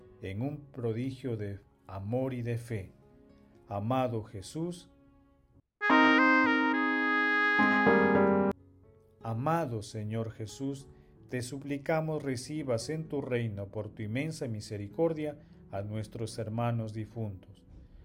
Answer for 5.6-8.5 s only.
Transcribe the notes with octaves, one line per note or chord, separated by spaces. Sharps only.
G#4
C4 D#4 A#4
C5
A#4
G#4
G#3 C4
G3 A#3
G3